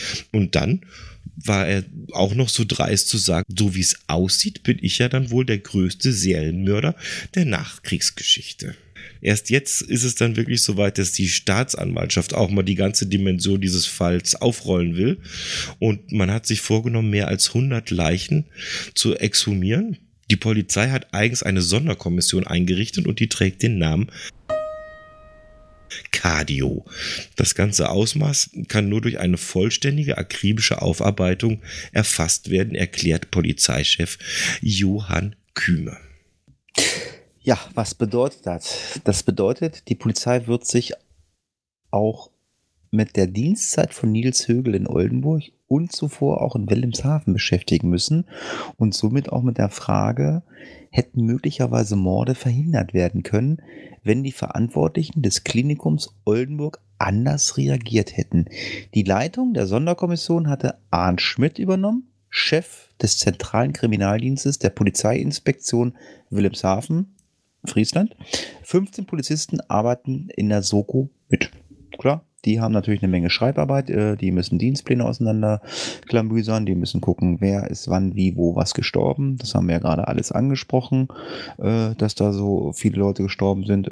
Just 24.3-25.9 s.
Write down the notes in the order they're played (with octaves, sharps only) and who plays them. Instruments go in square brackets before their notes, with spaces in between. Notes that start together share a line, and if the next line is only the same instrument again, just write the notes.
[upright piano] D#5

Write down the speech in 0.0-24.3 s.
Und dann war er auch noch so dreist zu sagen, so wie es aussieht, bin ich ja dann wohl der größte Serienmörder der Nachkriegsgeschichte. Erst jetzt ist es dann wirklich so weit, dass die Staatsanwaltschaft auch mal die ganze Dimension dieses Falls aufrollen will. Und man hat sich vorgenommen, mehr als 100 Leichen zu exhumieren. Die Polizei hat eigens eine Sonderkommission eingerichtet und die trägt den Namen